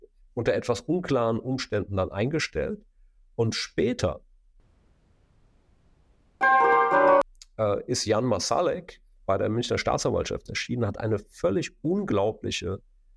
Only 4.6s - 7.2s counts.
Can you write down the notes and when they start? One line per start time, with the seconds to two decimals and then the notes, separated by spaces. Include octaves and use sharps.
6.41 C5 G5
6.60 G4 A#4
6.72 C6
6.91 F#3 D4 B4
7.07 F#4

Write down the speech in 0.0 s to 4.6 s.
unter etwas unklaren Umständen dann eingestellt. Und später